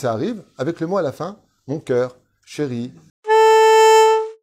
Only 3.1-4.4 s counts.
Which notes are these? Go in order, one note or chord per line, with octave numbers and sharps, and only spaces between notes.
A4